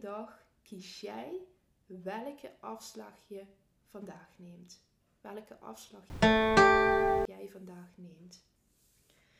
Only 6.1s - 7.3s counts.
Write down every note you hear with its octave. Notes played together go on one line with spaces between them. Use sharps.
A3
G4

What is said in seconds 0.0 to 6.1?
dag kies jij welke afslag je vandaag neemt. Welke afslag